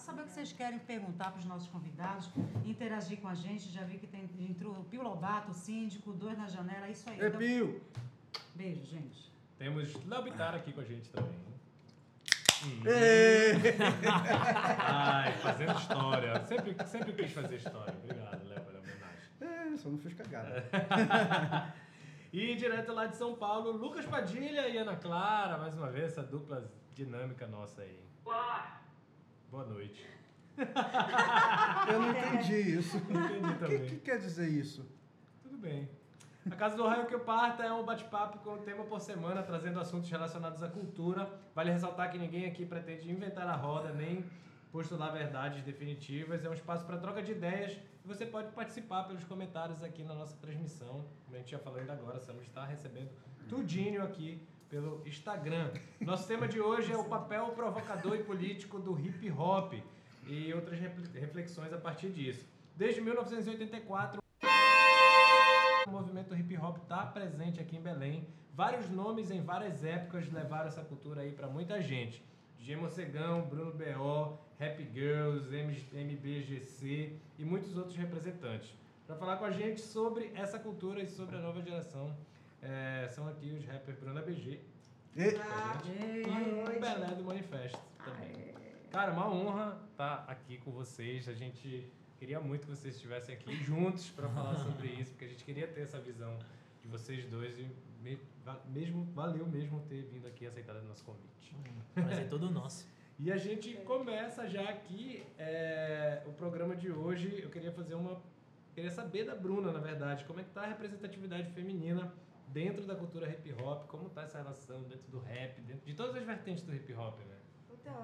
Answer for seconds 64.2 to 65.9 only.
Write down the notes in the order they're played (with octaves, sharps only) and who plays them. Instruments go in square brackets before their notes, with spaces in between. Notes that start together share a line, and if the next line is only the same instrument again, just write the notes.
[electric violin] C5 [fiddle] D#5 A5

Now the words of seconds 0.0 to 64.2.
saber o que vocês querem perguntar para os nossos convidados, interagir com a gente. Já vi que tem, entrou o Pio Lobato, o síndico, dois na janela, é isso aí. É Então, Pio. beijo, gente. Temos Léo aqui com a gente também. Hum. Ê! Ai, fazendo história. Sempre, sempre quis fazer história. Obrigado, Léo, pela homenagem. É, só não fiz cagada. E direto lá de São Paulo, Lucas Padilha e Ana Clara, mais uma vez, essa dupla dinâmica nossa aí. Boa noite. Eu não entendi isso. Não entendi O que, também. que quer dizer isso? Tudo bem. A Casa do Raio que parta é um bate-papo com um tema por semana, trazendo assuntos relacionados à cultura. Vale ressaltar que ninguém aqui pretende inventar a roda, nem postular verdades definitivas. É um espaço para troca de ideias e você pode participar pelos comentários aqui na nossa transmissão. Como a gente já falou ainda agora, estamos está recebendo tudinho aqui pelo Instagram. Nosso tema de hoje é o papel provocador e político do hip hop e outras refle- reflexões a partir disso. Desde 1984,